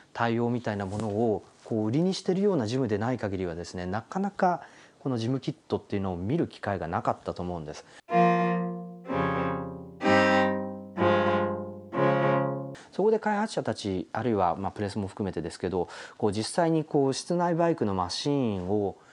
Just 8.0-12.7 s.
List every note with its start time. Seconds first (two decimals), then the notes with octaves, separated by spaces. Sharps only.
8.10 F3 A#3 F4
9.06 F2 C#3 G3 C4
10.01 G2 G3 C4 D#4 G4
10.97 G2 F3 G#3
11.93 C#3 F3 G#3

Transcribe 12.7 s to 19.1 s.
そこで開発者たちあるいはまあプレスも含めてですけどこう実際にこう室内バイクのマシーンを